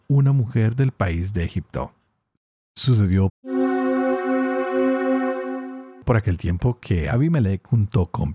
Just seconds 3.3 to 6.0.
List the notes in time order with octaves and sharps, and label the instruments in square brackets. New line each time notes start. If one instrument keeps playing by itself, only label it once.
[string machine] C4 F#4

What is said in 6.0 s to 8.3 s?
por aquel tiempo que Abimelech junto con